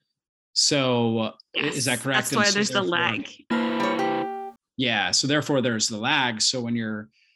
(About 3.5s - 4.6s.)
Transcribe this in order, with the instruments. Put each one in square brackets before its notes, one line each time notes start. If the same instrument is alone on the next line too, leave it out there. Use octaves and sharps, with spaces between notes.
[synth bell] A#3 A5 F6 [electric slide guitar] E4 B4 C5
[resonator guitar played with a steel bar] G3 C#5
G4